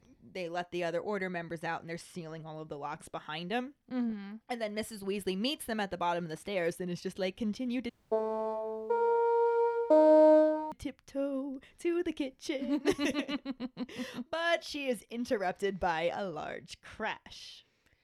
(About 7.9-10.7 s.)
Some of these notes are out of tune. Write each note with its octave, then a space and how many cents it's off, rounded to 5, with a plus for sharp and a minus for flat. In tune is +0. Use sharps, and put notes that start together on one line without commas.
A3 -5
A#4 +5
D#4 -10